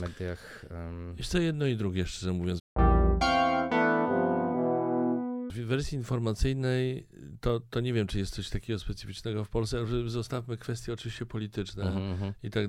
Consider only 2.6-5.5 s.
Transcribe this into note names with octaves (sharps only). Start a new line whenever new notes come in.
A#1 E2 G3
E2 C4 E4 F5 G5 C#6
E3 A3 B3 D4
G2 C3 F3
B2 E3